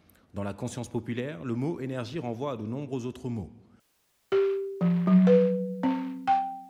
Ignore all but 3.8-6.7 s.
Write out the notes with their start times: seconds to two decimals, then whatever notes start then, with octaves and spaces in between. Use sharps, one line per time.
4.32 G4
4.81 F3
5.07 F#3
5.27 B4
5.83 C4
6.27 G5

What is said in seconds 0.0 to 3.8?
Dans la conscience populaire, le mot énergie renvoie à de nombreux autres mots.